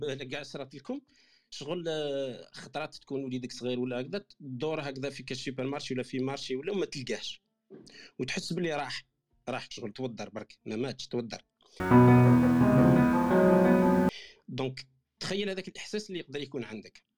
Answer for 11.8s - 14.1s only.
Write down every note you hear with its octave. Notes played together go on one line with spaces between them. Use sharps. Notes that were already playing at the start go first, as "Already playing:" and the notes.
Already playing: F#2 F#3
B2 B3
B3
E2
E2
C3 G#3
C#3
E2
F3
B3
F3
F#3 G#3
F3
B3
F2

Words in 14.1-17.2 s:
donc تخيل هذاك الإحساس اللي يقدر يكون عندك.